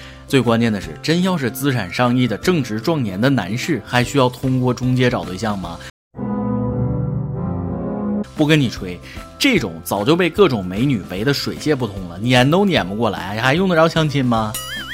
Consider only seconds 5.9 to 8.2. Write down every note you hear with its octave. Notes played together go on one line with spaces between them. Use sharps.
C2 A#2 G#3 A3 B3
A1 D2 B2 D3 F#3 G3
C2 F#2 F3 G3 C4
C3 F3 G#3 B3 C#4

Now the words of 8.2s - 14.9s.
不跟你吹，这种早就被各种美女围得水泄不通了，撵都撵不过来，还用得着相亲吗？